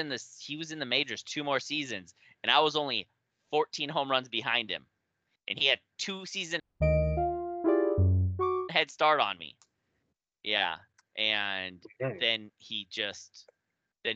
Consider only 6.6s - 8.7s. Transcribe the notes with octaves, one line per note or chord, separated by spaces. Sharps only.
D2 D#3 D#5 D7
F4 F5
E4 F4 G4 G#4 D5
F#2
F#4 C#6 D6